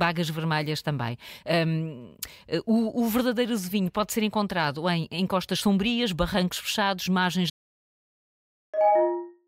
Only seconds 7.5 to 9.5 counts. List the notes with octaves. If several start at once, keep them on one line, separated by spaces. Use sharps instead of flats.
D#5
G#5
D#5
F4